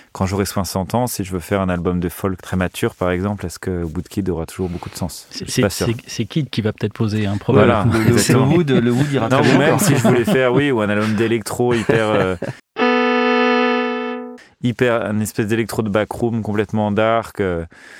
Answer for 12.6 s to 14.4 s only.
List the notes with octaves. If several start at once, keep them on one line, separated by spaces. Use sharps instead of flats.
B3 A4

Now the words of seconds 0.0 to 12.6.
Quand j'aurai 60 ans, si je veux faire un album de folk très mature, par exemple, est-ce que Woodkid aura toujours beaucoup de sens? C'est Kid qui va peut-être poser un problème. Voilà. Le, Wood, le Wood ira non, même si je voulais faire, oui, ou un album d'électro hyper, euh,